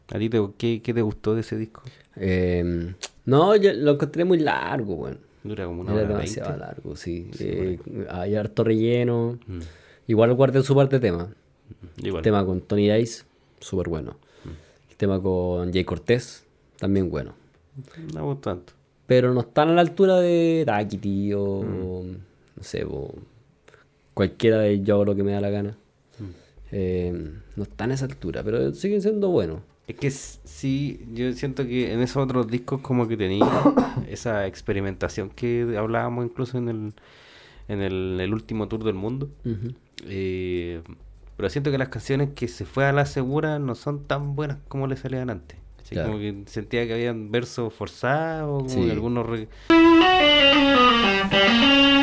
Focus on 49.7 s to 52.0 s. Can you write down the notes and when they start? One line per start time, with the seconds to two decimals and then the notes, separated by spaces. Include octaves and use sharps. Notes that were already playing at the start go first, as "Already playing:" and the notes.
Already playing: E4
50.01 F#4
50.20 D4
50.40 C#4
50.53 D4
50.59 C#4
50.75 B3
50.89 A#3
51.04 G3
51.33 G3
51.47 A#3
51.62 C#4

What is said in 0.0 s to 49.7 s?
¿A ti te, qué, qué te gustó de ese disco? Eh, no, yo lo encontré muy largo, weón. Dura como una Era hora demasiado veinte. largo, sí. Eh, hay harto relleno. Mm, Igual guardé su parte de tema. Igual. El tema con Tony Dice, súper bueno. El tema con Jay Cortés, también bueno. No gustó tanto. Pero no están a la altura de Daquiti o no sé, o cualquiera de Yo hago lo que me da la gana. Eh, no están a esa altura, pero siguen siendo buenos. Es que sí, yo siento que en esos otros discos como que tenía esa experimentación que hablábamos incluso en el, en el, el último tour del mundo. Eh, pero siento que las canciones que se fue a la segura no son tan buenas como le salían antes. Claro. Como que sentía que habían versos forzados, como Sí. que algunos re-